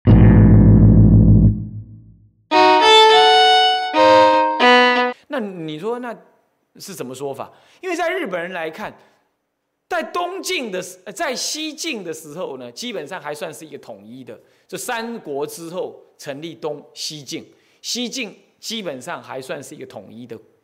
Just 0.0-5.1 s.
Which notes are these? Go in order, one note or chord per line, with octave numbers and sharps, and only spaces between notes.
A1 G#2 B2
D#4 F#4
A4 A5
F#5
D#4 C5
B3